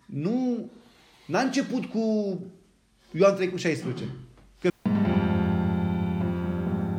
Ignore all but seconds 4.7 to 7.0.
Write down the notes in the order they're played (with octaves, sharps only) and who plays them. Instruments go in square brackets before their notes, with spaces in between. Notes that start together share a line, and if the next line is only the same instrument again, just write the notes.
[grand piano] G#2
G2
F2
G2
F2
G2
G#2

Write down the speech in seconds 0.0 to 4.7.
nu n-a început cu Ioan 3 cu 16. Că